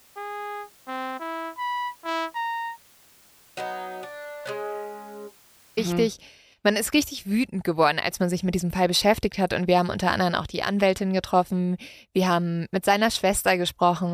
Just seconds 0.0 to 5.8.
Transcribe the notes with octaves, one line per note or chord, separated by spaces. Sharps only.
G#4
C4
E4
B5
E4
A#5
F#3 B3 D#4
D4
G#3 B3 C#4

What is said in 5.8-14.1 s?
richtig. Mhm man ist richtig wütend geworden, als man sich mit diesem Fall beschäftigt hat. Und wir haben unter anderem auch die Anwältin getroffen. Wir haben mit seiner Schwester gesprochen.